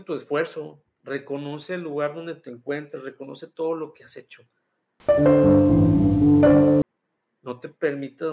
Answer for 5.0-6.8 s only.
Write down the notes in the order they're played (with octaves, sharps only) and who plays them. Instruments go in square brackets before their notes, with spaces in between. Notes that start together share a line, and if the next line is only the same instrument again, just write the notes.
[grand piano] D5
D3
C5
G2
A1
G2
D3
D5
D3 C5